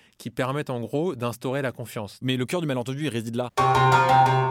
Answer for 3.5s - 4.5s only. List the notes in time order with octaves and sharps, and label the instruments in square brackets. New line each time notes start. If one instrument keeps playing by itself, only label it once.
[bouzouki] C3 [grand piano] C#6
[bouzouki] C3 [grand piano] C6
[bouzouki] F3 [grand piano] A#5
[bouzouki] C3 [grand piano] A#5
[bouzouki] C3